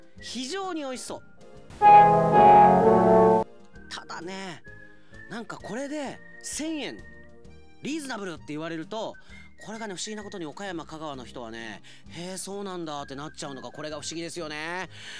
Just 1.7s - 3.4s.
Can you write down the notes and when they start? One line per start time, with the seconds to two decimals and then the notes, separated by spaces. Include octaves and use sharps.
1.81 C3 E3 G#3 G#4
2.31 F#2 C#3 F#3 A3 G#4
2.79 A#2 F#3 A3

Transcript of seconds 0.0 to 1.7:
非常に美味しそう。